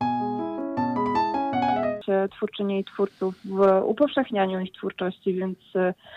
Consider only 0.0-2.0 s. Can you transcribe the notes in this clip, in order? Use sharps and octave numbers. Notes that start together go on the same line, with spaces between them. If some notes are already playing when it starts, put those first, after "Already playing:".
B2 G#5
G#3
E4
C#4
B2 A5
G#3 B5
B5
E4 A5
C#4 G#5
B2 F#5
G#5
F#5
G#3 E5
D#5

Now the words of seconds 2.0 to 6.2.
e, twórczynie i twórców w upowszechnianiu ich twórczości, więc e,